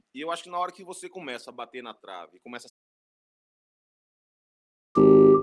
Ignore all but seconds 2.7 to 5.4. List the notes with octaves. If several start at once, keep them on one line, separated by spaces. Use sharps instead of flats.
G#1 G4